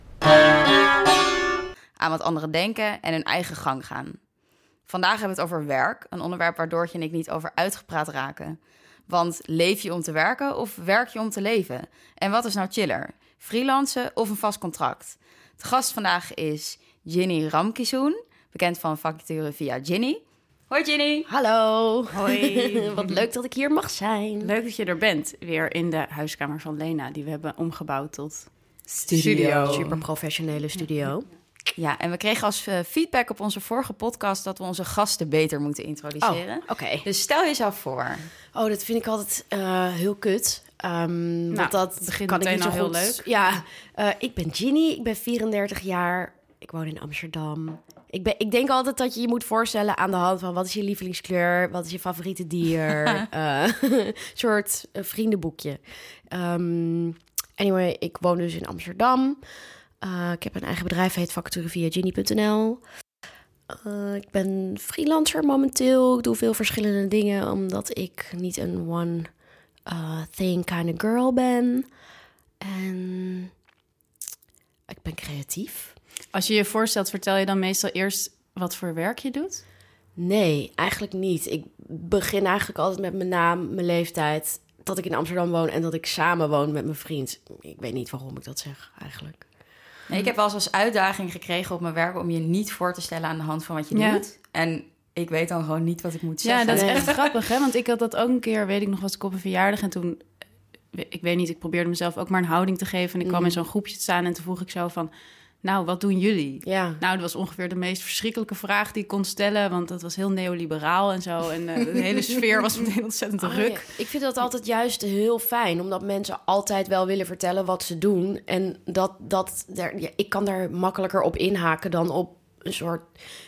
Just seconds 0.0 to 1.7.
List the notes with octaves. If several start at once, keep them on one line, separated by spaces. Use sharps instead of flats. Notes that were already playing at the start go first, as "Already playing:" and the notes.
A2 D3 A3
G3 C#4
D4 F4 F#4